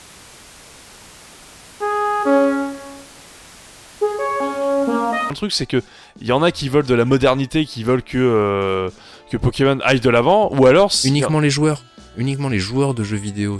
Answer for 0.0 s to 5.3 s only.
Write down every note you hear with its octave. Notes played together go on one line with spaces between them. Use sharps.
G#4
C#4
G#4
C#5
C#4
A#3
D#5